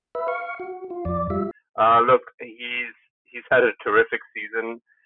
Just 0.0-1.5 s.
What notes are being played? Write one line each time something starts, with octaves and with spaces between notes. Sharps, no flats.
B4 E5
F5 C#6
F#4
F4
F2 D5
G3 F4 E5